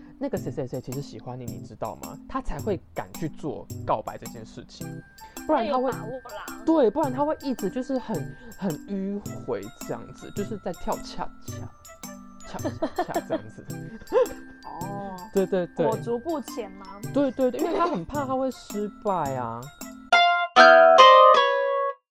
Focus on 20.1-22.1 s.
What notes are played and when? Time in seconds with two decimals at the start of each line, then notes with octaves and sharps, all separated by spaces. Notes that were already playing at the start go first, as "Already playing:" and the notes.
20.13 F5 C6
20.56 B3 E4 F6 G6
20.98 C5 D5 D#5 D#6
21.34 B4 C#5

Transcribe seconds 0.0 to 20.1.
那个谁谁谁其实喜欢你，你知道吗？他才会敢去做告白这件事情，不然他会把握啦。对，不然他会一直就是很很迂回这样子，就是在跳恰恰恰恰恰这样子。哦， 对对对裹足不前吗？对对对，因为他很怕他会失败啊。